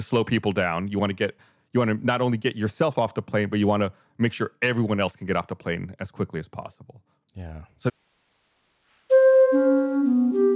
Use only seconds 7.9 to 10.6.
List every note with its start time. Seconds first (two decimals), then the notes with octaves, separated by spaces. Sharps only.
9.10 C5
9.52 C#4
10.05 B3
10.33 G4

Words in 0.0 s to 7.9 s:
to slow people down. You want to get you want to not only get yourself off the plane, but you want to make sure everyone else can get off the plane as quickly as possible. Yeah. So